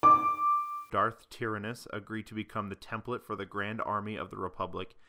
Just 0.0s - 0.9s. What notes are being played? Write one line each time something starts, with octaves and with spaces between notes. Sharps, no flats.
D6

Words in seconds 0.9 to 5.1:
Darth Tyrannus, agreed to become the template for the Grand Army of the Republic,